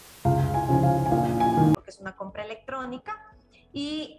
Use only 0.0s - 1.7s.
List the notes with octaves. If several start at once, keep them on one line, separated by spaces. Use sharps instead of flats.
C#2 F5
G#5
C#3 F3 G#5
F5
G#5
A#1 F5
G#5
D#3